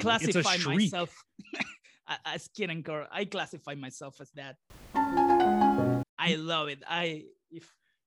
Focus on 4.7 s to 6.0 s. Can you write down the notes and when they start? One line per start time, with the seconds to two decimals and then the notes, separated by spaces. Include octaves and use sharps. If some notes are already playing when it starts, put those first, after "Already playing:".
4.94 C#4 A5
5.11 F3
5.17 G#5
5.29 F4 G#5
5.40 G#3 F#5
5.61 C#4 G#5
5.78 B2